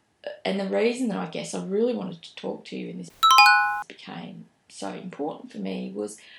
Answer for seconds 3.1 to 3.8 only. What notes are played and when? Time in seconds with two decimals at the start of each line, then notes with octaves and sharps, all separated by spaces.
3.23 E6
3.31 C6
3.38 G#5
3.46 F#6